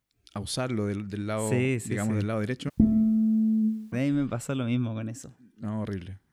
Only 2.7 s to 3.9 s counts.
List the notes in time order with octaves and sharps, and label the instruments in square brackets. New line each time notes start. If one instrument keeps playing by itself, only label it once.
[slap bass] A3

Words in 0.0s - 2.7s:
a usarlo del, del lado, digamos, del lado derecho.